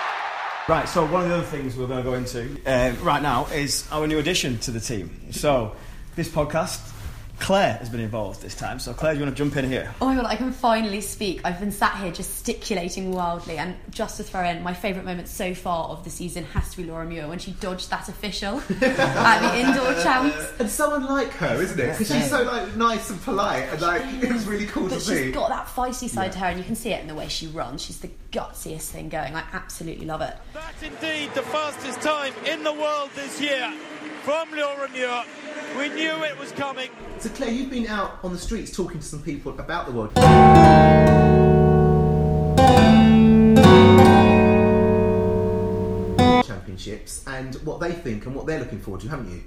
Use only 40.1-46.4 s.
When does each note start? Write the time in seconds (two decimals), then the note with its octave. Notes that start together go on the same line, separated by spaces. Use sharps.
40.16 B3
40.21 D#2 D#3 F#3 A3 C4
40.55 E4
40.64 D#4
41.07 F#4
42.58 C4
42.67 B3
42.77 A3
43.56 C4
43.62 G2 F#3 A3 B3
43.98 C4
44.05 D#4
46.19 B3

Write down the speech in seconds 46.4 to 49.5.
Championships and what they think and what they're looking forward to, haven't you?